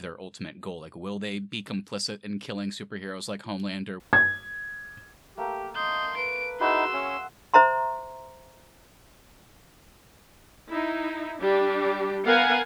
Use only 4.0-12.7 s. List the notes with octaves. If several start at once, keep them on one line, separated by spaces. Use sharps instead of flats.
G#6
A3 A#3 G4
D#5 C6 G6
B4 D7
D#4 E4 F#4 G#4 F#5 C6 E6
C#4 E5
C5 E5 A#5 C6
D#4 E4
G3 D4 G4
B3 A#4 F5 F#5 G#5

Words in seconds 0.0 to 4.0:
their ultimate goal. Like, will they be complicit in killing superheroes like Homelander?